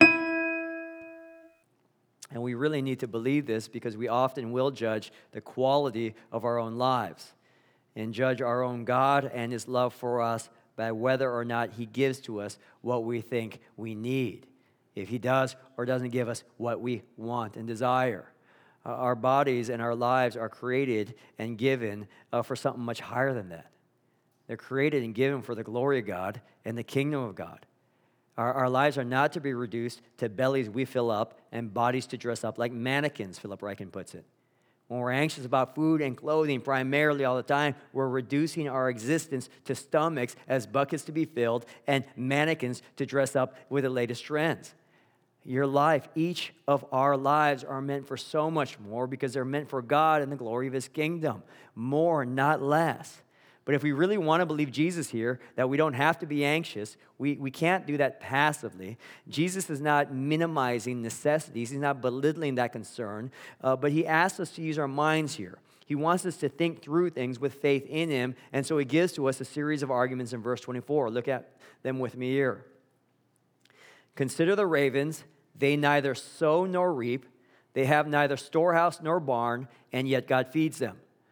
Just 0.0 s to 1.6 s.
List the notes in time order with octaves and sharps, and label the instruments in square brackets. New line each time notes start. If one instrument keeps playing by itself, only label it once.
[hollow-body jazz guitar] E4 [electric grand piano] D#7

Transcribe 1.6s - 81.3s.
And we really need to believe this because we often will judge the quality of our own lives and judge our own God and His love for us by whether or not He gives to us what we think we need. If He does or doesn't give us what we want and desire. Uh, our bodies and our lives are created and given uh, for something much higher than that. They're created and given for the glory of God and the kingdom of God. Our, our lives are not to be reduced to bellies we fill up and bodies to dress up like mannequins, Philip Ryken puts it. When we're anxious about food and clothing primarily all the time, we're reducing our existence to stomachs as buckets to be filled and mannequins to dress up with the latest trends. Your life, each of our lives are meant for so much more because they're meant for God and the glory of His kingdom. More, not less. But if we really want to believe Jesus here, that we don't have to be anxious, we, we can't do that passively. Jesus is not minimizing necessities, he's not belittling that concern, uh, but he asks us to use our minds here. He wants us to think through things with faith in him, and so he gives to us a series of arguments in verse 24. Look at them with me here. Consider the ravens, they neither sow nor reap, they have neither storehouse nor barn, and yet God feeds them